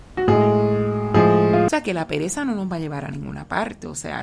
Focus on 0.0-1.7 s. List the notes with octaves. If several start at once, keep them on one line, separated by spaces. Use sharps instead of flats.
F#4
A2 G#3 G#4
A2 F3 G#3 G#4
F4